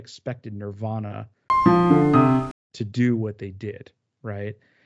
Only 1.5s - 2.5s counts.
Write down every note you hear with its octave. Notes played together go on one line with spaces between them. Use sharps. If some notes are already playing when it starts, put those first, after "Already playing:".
Already playing: C6
F3
D3
C3 D#6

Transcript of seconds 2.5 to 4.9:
to do what they did, right?